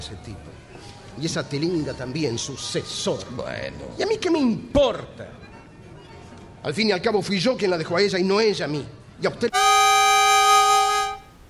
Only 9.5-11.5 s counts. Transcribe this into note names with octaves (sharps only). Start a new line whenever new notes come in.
G#4 G5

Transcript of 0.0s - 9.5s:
ese tipo. Y esa telinga también, sucesor. Bueno. ¿Y a mí qué me importa? Al fin y al cabo fui yo quien la dejó a ella y no ella a mí. Y a usted